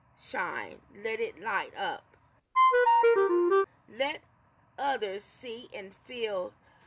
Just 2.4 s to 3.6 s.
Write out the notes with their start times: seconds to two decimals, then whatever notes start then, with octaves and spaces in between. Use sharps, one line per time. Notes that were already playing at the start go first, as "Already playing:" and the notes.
2.56 C6
2.73 B4
2.86 A#5
3.03 A#4
3.15 G4
3.29 F4
3.50 G4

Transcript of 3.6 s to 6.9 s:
Let others see and feel